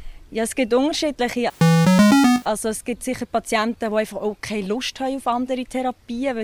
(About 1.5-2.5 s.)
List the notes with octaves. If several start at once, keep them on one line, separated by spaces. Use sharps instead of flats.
E3
F#3
G#3
C#4
B3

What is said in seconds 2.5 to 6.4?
Also es gibt sicher Patienten, die einfach auch keine Lust haben auf andere Therapien, weil